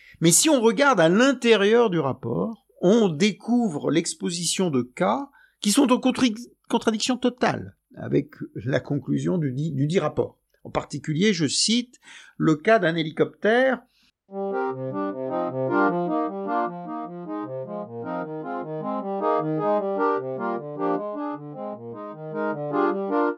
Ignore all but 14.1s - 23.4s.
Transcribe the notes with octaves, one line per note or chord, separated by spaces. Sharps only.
G3
C4 G4 A#4
C3
G3 D4
C3
F3 C4 D#4
C3
G3 D4 F4 A#4
F3
A#3 D#4
G3
A#3 D4 F4
F3
A#3 D#4
F3
G#3 D#4
C3
F3 G#3
A#2
F3 C4 D#4 A#4
D#3
G#3 C4 F4
D#3
G#3 C4
G3
A#3 D#4 G#4
D#3
G#3 D#4 G#4
G3
D4 G4 A#4
C3
G3 A#3 F4 A#4
D3
F3 A#3 D4 G4
G#3
D4 G#4
D3
G#3 C4
A#2
G#3 D#4
D#3
G#3 D#4 A#4
D3
G3 D4 F4 G#4
G3
D4 F4 A#4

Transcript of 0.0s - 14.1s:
Mais si on regarde à l'intérieur du rapport, on découvre l'exposition de cas qui sont en contradiction totale avec la conclusion du dit, rapport. En particulier, je cite le cas d'un hélicoptère